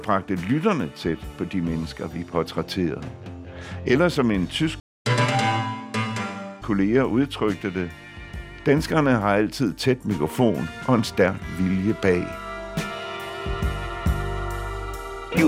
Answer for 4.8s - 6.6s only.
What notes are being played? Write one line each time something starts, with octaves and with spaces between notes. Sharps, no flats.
B2 D3
B2 D3
C3
A2
A2
G2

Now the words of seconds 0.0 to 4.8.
bragte lytterne tæt på de mennesker, vi portrætterede. Eller som en tysk